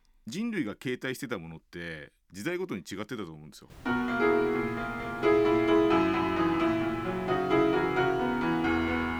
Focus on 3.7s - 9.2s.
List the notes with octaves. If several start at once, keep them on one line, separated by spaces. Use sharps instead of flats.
B2 F#4 A#4
A#3
E4 G#4
A#3
A#2
A#3
A#3
A#2 E4 G#4
A#2 E4
G#3 E4
F#2 E4
F#2 E4
E3 D#4
A#2 E4
A#2
F#3
C#3 D#4 F#4
C#3 E4 G#4
E3 F#4 A#4
C#3 F#4 A#4
B3
E3
E2
B3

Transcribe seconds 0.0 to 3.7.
人類が携帯してたものって時代ごとに違ってたと思うんですよ。